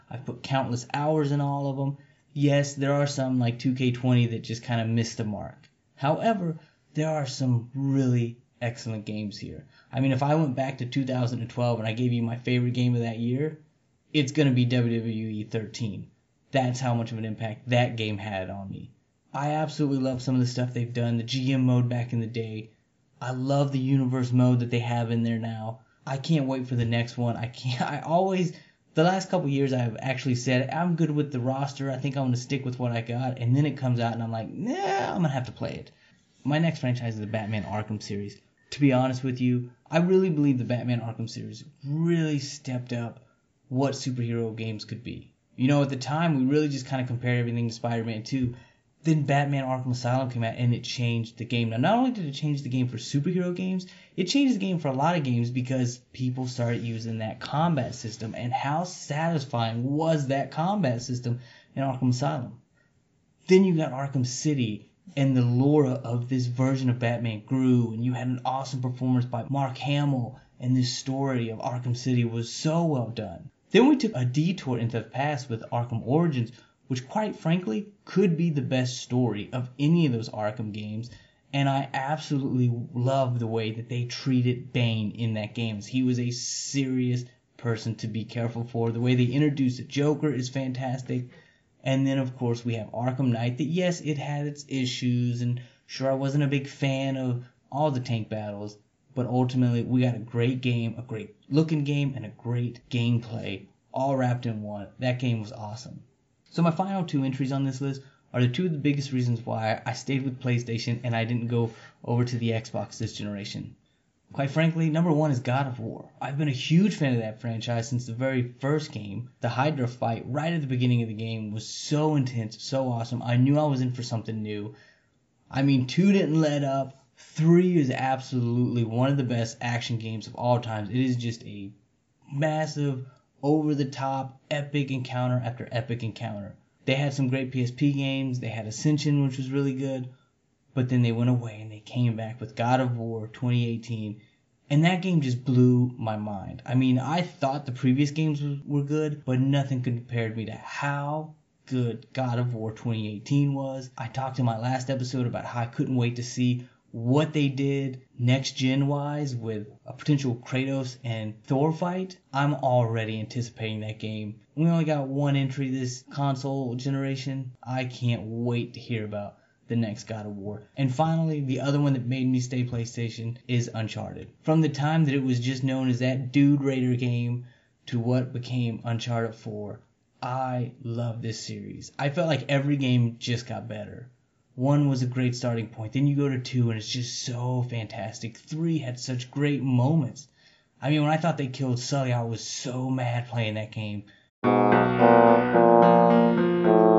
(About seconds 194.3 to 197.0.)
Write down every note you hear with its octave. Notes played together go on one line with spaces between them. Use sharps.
G#2 B2
B1
A#2 B3
B3
A#2 F3
F3
A#3
F3
A2 F3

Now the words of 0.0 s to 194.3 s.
I've put countless hours in all of them. Yes, there are some like 2K20 that just kind of missed the mark. However, there are some really excellent games here. I mean, if I went back to 2012 and I gave you my favorite game of that year, it's going to be WWE 13. That's how much of an impact that game had on me. I absolutely love some of the stuff they've done. The GM mode back in the day. I love the universe mode that they have in there now. I can't wait for the next one. I can't. I always the last couple years I've actually said I'm good with the roster. I think I'm gonna stick with what I got, and then it comes out and I'm like, nah, I'm gonna have to play it. My next franchise is the Batman Arkham series. To be honest with you, I really believe the Batman Arkham series really stepped up what superhero games could be. You know, at the time we really just kind of compared everything to Spider-Man 2. Then Batman Arkham Asylum came out and it changed the game. Now, not only did it change the game for superhero games, it changed the game for a lot of games because people started using that combat system. And how satisfying was that combat system in Arkham Asylum? Then you got Arkham City, and the lore of this version of Batman grew, and you had an awesome performance by Mark Hamill, and this story of Arkham City was so well done. Then we took a detour into the past with Arkham Origins, which quite frankly could be the best story of any of those Arkham games and I absolutely love the way that they treated Bane in that game. He was a serious person to be careful for. The way they introduced the Joker is fantastic. And then, of course, we have Arkham Knight. That yes, it had its issues, and sure, I wasn't a big fan of all the tank battles, but ultimately, we got a great game, a great looking game, and a great gameplay, all wrapped in one. That game was awesome. So my final two entries on this list are the two of the biggest reasons why I stayed with PlayStation and I didn't go over to the Xbox this generation. Quite frankly, number one is God of War. I've been a huge fan of that franchise since the very first game. The Hydra fight right at the beginning of the game was so intense, so awesome. I knew I was in for something new. I mean, two didn't let up. Three is absolutely one of the best action games of all times. It is just a massive, over the top, epic encounter after epic encounter. They had some great PSP games. They had Ascension, which was really good. But then they went away and they came back with God of War 2018. And that game just blew my mind. I mean, I thought the previous games were good, but nothing compared me to how good God of War 2018 was. I talked in my last episode about how I couldn't wait to see what they did next gen wise with a potential Kratos and Thor fight, I'm already anticipating that game. We only got one entry this console generation. I can't wait to hear about the next God of War. And finally, the other one that made me stay PlayStation is Uncharted. From the time that it was just known as that Dude Raider game to what became Uncharted 4, I love this series. I felt like every game just got better. One was a great starting point. Then you go to two, and it's just so fantastic. Three had such great moments. I mean, when I thought they killed Sully, I was so mad playing that game.